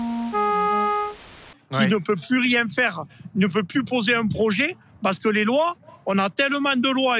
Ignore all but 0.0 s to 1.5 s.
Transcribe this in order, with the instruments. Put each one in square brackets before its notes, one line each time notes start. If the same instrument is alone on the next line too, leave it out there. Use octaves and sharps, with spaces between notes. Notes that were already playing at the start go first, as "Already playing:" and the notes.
Already playing: [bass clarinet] A#3
[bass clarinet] G#3 [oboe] G#4
[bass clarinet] F#3
G#3